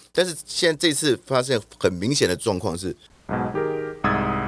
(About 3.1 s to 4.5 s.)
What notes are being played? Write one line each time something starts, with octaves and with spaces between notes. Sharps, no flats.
B1 G#2 B2
D#3 G4 G#4 A#4
C2 G#2 D#6 E6 G#6 A6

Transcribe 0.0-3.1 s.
但是现在这次发现很明显的状况是，